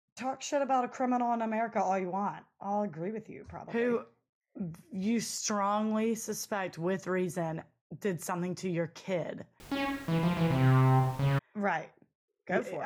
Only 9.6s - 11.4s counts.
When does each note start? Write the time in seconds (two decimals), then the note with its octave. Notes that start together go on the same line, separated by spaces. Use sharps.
9.72 C#4
10.08 E3
10.23 F3
10.37 E3
10.50 C3
11.19 C#3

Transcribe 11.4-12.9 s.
Right. Go for it.